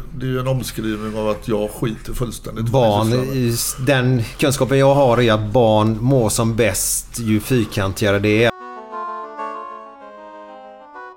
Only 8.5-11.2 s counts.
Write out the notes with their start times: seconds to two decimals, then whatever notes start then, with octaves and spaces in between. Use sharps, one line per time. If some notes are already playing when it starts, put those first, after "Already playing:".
Already playing: F#4
8.60 B3
8.76 A3
8.92 F4
9.07 A3
9.22 D4
9.38 A3 C#5
9.54 F4
9.70 A3
9.85 C#4
10.00 G#3 C5
10.17 D#4
10.32 G#3
10.48 C4
10.63 G#3
10.79 D4
10.94 F#4 B4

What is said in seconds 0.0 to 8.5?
det är ju en omskrivning av att jag skiter fullständigt. Barn, den kunskapen jag har är att barn mår som bäst ju fyrkantigare det är.